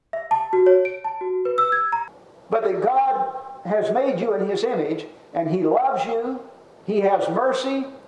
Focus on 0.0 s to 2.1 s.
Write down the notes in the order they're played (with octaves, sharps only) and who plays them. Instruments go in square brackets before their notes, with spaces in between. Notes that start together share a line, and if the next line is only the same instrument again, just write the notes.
[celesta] E5
A5
F#4
C#5
D7
A5
F#4
B4
E6
G#6
A#5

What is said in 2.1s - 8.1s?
but that God has made you in His image, and He loves you, He has mercy,